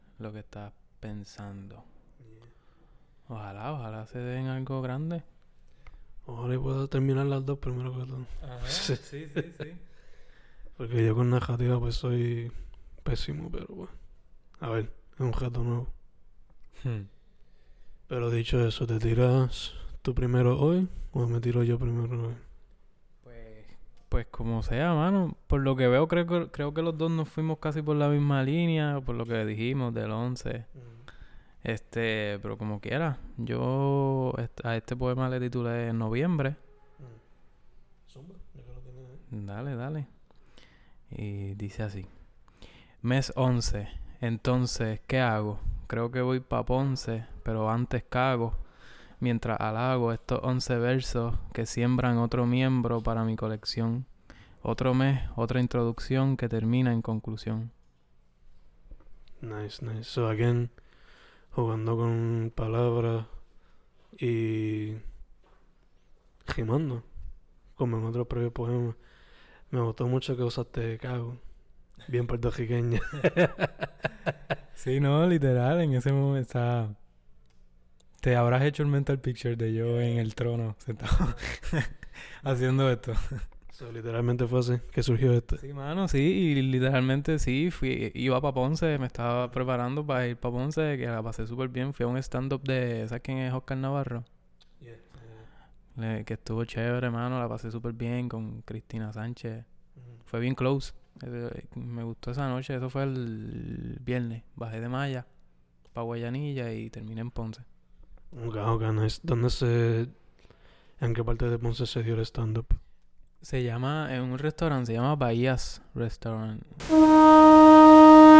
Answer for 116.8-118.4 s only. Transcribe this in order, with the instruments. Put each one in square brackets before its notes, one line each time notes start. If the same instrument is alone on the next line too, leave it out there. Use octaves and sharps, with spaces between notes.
[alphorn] D#4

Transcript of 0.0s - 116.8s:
lo que estás pensando. Ojalá, ojalá se den algo grande. Ojalá y pueda terminar las dos primero que todo. sí, sí, sí. Porque yo con narrativa pues soy pésimo, pero bueno. A ver, es un reto nuevo. Hmm. Pero dicho eso, ¿te tiras tú primero hoy o me tiro yo primero hoy? Pues, como sea, mano. Por lo que veo, creo que, creo que los dos nos fuimos casi por la misma línea, por lo que dijimos del 11. Este, pero como quiera. Yo a este poema le titulé Noviembre. Zumba, ya que lo tienes ahí. Dale, dale. Y dice así. Mes 11. Entonces, ¿qué hago? Creo que voy pa' Ponce, pero antes cago. Mientras halago estos 11 versos que siembran otro miembro para mi colección. Otro mes, otra introducción que termina en conclusión. Nice, nice. So again, jugando con palabras y rimando, como en otros previos poemas. Me gustó mucho que usaste cago. Bien puertorriqueña. Sí, no, literal, en ese momento está... Te habrás hecho el mental picture de yo en el trono sentado haciendo esto. So, literalmente fue así que surgió esto. Sí, mano, sí, y literalmente sí, fui, iba para Ponce, me estaba preparando para ir para Ponce, que la pasé súper bien. Fui a un stand-up de, ¿sabes quién es Oscar Navarro? Le- que estuvo chévere, mano, la pasé súper bien con Cristina Sánchez. Fue bien close. Eh, Me gustó esa noche, eso fue el viernes. Bajé de Maya para Guayanilla y terminé en Ponce. Ok, ok, nice. ¿Dónde se... ¿En qué parte de Ponce se dio el stand-up? Se llama, en un restaurante, se llama Bahías Restaurant.